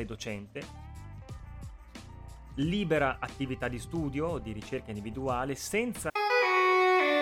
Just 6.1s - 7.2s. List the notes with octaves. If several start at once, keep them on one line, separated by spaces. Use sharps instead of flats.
G#4
B4
F#4
D4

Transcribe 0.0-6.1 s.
docente, libera attività di studio o di ricerca individuale senza